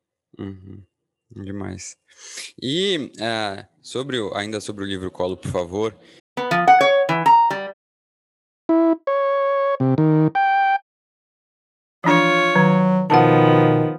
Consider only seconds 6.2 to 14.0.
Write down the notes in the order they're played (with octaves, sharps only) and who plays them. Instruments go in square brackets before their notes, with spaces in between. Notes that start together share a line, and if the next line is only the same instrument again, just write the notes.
[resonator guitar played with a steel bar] B3
F3
F#5
C#5
E3
A#5
G3
[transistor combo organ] E4
C#5
C3
D#3
G5
[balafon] E3 F3 D4 [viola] F4 C#5
[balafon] D#3 [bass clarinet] F#3
[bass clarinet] B2 [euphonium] D#3 [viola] F3 B3 [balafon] F#5 A5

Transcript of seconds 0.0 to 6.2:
Uhum. Demais. E uh, sobre o, ainda sobre o livro Colo, por favor,